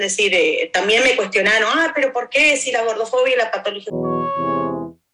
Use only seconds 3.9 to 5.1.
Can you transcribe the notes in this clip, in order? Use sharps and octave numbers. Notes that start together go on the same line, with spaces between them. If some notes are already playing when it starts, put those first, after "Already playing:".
Already playing: E2 B2 F#3
C#5
E2 C3 E3 G#3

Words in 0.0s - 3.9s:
decir, eh, también me cuestionaron, ah, pero ¿por qué si la gordofobia y la